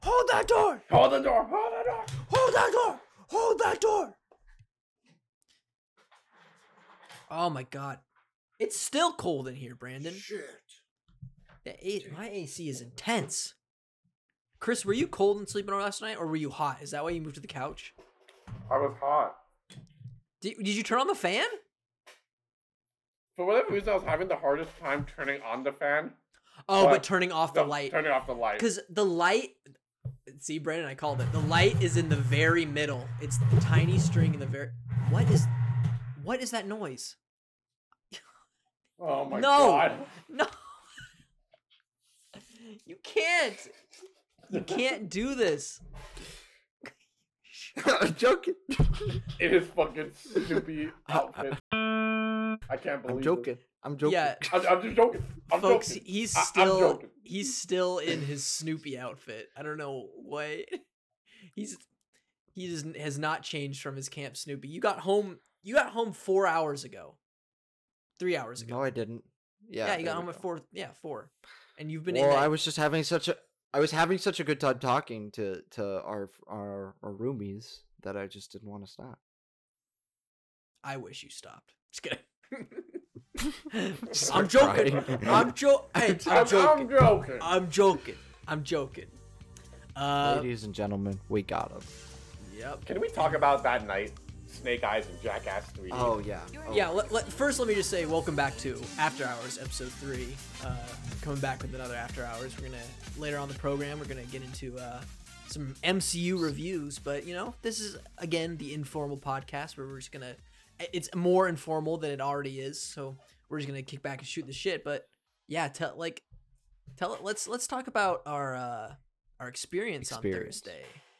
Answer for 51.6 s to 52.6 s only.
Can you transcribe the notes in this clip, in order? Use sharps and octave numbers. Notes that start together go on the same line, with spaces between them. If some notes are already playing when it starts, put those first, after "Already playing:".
A3